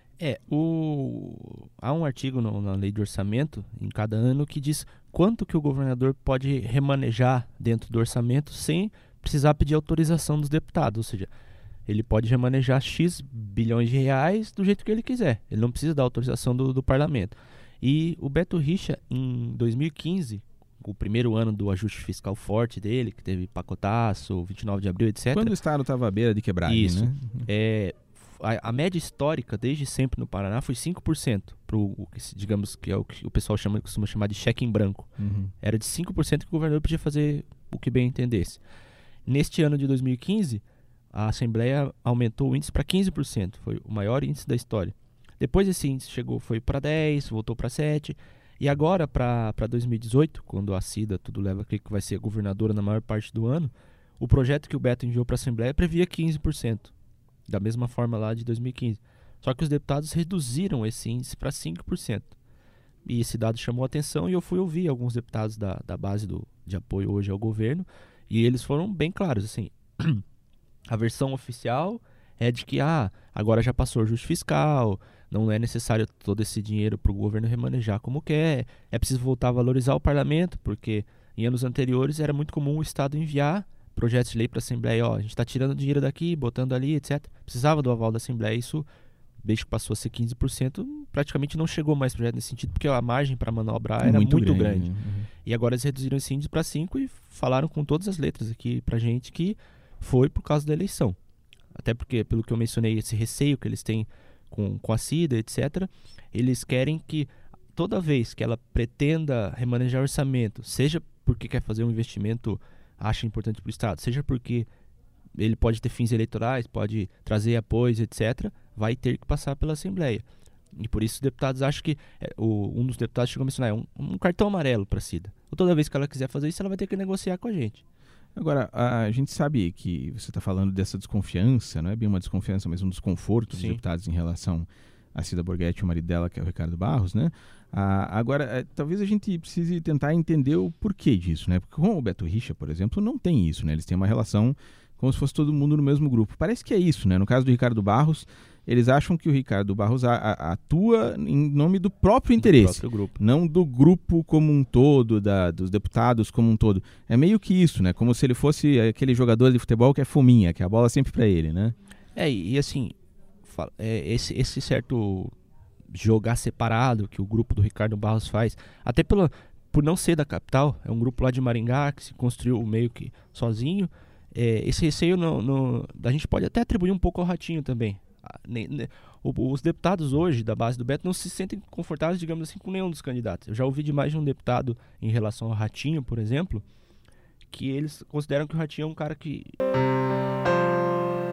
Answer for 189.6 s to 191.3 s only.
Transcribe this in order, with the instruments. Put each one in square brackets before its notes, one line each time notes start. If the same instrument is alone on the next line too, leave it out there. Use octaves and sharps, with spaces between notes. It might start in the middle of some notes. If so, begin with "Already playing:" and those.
Already playing: [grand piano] G3 C4 C5
C3
G3
F3 C5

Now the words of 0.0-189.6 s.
É, o... há um artigo no, na lei de orçamento em cada ano que diz quanto que o governador pode remanejar dentro do orçamento sem precisar pedir autorização dos deputados, ou seja, ele pode remanejar X bilhões de reais do jeito que ele quiser, ele não precisa da autorização do, do parlamento. E o Beto Richa, em 2015, o primeiro ano do ajuste fiscal forte dele, que teve pacotaço, 29 de abril, etc. Quando o Estado estava à beira de quebrar, Isso, né? É, a, a, média histórica, desde sempre no Paraná, foi 5%. Pro, o que, digamos que é o que o pessoal chama, costuma chamar de cheque em branco. Uhum. Era de 5% que o governador podia fazer o que bem entendesse. Neste ano de 2015, a Assembleia aumentou o índice para 15%. Foi o maior índice da história. Depois esse índice chegou, foi para 10, voltou para 7. E agora, para 2018, quando a Cida tudo leva a que vai ser governadora na maior parte do ano, o projeto que o Beto enviou para a Assembleia previa 15% da mesma forma lá de 2015. Só que os deputados reduziram esse índice para 5%. E esse dado chamou atenção e eu fui ouvir alguns deputados da, da base do, de apoio hoje ao governo e eles foram bem claros. Assim, a versão oficial é de que ah, agora já passou o ajuste fiscal, não é necessário todo esse dinheiro para o governo remanejar como quer, é preciso voltar a valorizar o parlamento, porque em anos anteriores era muito comum o Estado enviar projetos de lei para a Assembleia, ó, a gente está tirando dinheiro daqui, botando ali, etc. Precisava do aval da Assembleia, isso, desde que passou a ser 15%, praticamente não chegou mais projeto nesse sentido, porque a margem para manobrar era muito, muito grande. grande. Uhum. E agora eles reduziram esse índice para 5% e falaram com todas as letras aqui para gente que foi por causa da eleição. Até porque, pelo que eu mencionei, esse receio que eles têm com, com a CIDA, etc., eles querem que toda vez que ela pretenda remanejar orçamento, seja porque quer fazer um investimento acha importante para o Estado, seja porque ele pode ter fins eleitorais, pode trazer apoios, etc., vai ter que passar pela Assembleia. E por isso os deputados acham que. É, o, um dos deputados chegou a mencionar é um, um cartão amarelo para a CIDA. Toda vez que ela quiser fazer isso, ela vai ter que negociar com a gente. Agora, a gente sabe que você está falando dessa desconfiança, não é bem uma desconfiança, mas um desconforto Sim. dos deputados em relação a Cida Borghetti e o marido dela, que é o Ricardo Barros, né? Ah, agora, é, talvez a gente precise tentar entender o porquê disso, né? Porque com o Beto Richa, por exemplo, não tem isso, né? Eles têm uma relação como se fosse todo mundo no mesmo grupo. Parece que é isso, né? No caso do Ricardo Barros, eles acham que o Ricardo Barros a, a, atua em nome do próprio interesse, do próprio não do grupo como um todo, da, dos deputados como um todo. É meio que isso, né? Como se ele fosse aquele jogador de futebol que é fominha, que é a bola sempre para ele, né? É, e assim, é, esse, esse certo jogar separado que o grupo do Ricardo Barros faz, até pela, por não ser da capital, é um grupo lá de Maringá que se construiu meio que sozinho. É, esse receio no, no, a gente pode até atribuir um pouco ao Ratinho também. Os deputados hoje da base do Beto não se sentem confortáveis, digamos assim, com nenhum dos candidatos. Eu já ouvi de mais de um deputado em relação ao Ratinho, por exemplo, que eles consideram que o Ratinho é um cara que,